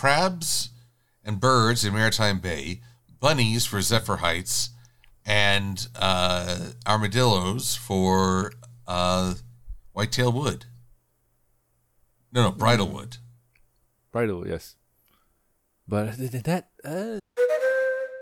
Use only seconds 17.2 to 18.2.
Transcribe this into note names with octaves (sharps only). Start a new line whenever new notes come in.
B4
D#5
C5